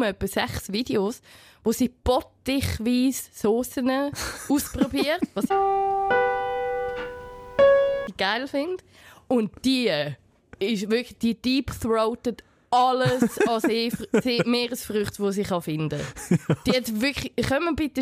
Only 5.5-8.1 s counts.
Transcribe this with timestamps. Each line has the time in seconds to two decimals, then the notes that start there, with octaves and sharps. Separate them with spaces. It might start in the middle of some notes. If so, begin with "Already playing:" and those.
Already playing: G4
6.10 B4
7.59 C#5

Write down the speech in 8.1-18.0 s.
ich geil finde. Und die ist wirklich, die deep-throated alles an See, See, Meeresfrüchten, die sie kann finden kann. Die hat wirklich, können wir bitte